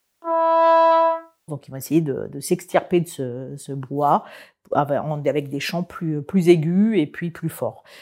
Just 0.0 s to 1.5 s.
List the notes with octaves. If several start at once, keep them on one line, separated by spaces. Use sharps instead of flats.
E4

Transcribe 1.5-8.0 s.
Donc ils vont essayer de, de s'extirper de ce, ce brouhaha avec des chants plus, plus aigus et puis plus forts.